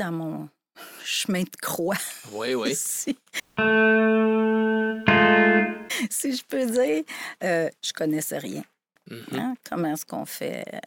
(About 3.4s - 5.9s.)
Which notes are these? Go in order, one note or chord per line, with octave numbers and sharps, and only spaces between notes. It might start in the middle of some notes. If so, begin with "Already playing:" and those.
A3
G#3 A3 D#4 F4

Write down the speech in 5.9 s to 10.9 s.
je peux dire, euh, je connaissais rien. Mm-hmm. Hein? Comment est-ce qu'on fait?